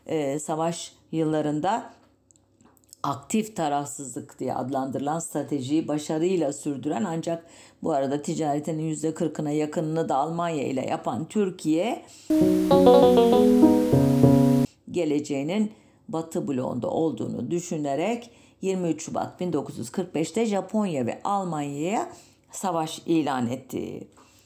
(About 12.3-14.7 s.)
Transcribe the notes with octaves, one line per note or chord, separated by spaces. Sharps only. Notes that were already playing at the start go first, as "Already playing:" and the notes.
Already playing: D#4
F#3
F#3 C#4
B3
C#4
F#3 B3
A#3
G#3 B3
D#4
C#3
C#3